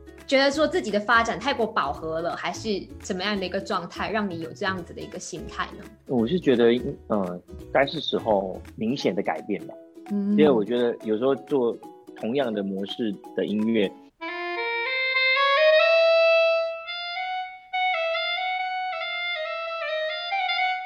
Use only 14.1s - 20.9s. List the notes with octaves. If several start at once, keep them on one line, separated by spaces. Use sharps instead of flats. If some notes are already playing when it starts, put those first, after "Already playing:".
E4
F4
A#4
C5
C5
C#5
D#5
D#5
E5
F5
F#5
F#5
E5
F5
F#5
F#5
E5
F5
D#5
E5
E5
D5
D#5
F5
G5
F#5
F5
F#5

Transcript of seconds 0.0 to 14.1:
觉得说自己的发展太过饱和了，还是怎么样的一个状态，让你有这样子的一个心态呢？我是觉得，嗯，该是时候明显的改变吧。嗯，因为我觉得有时候做同样的模式的音乐，